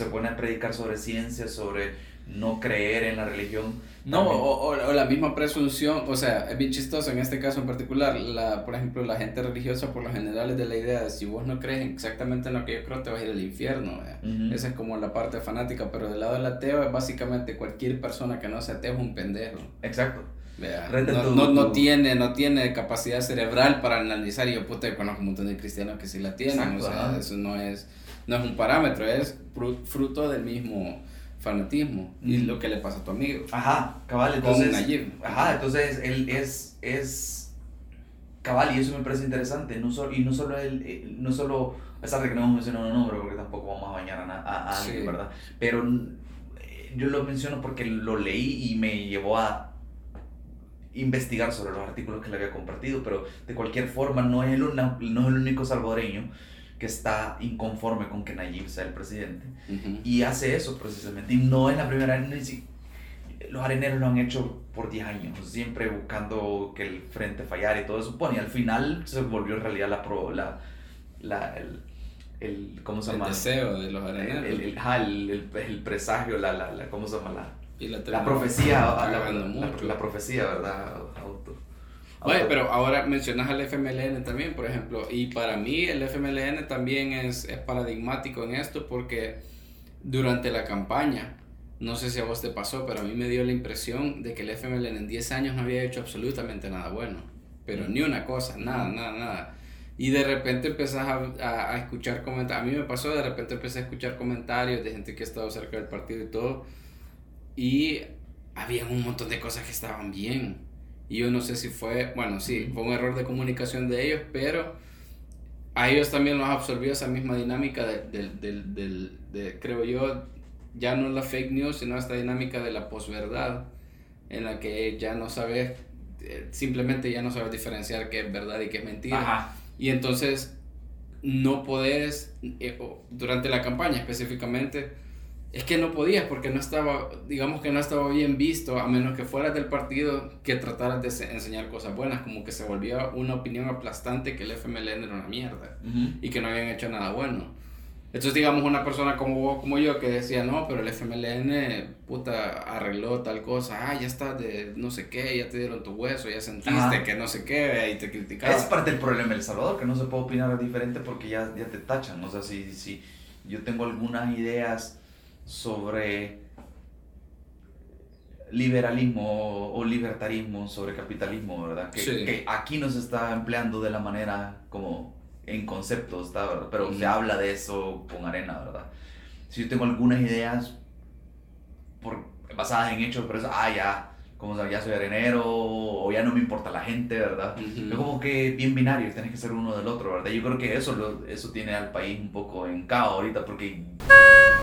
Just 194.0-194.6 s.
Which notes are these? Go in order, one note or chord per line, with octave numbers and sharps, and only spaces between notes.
C#5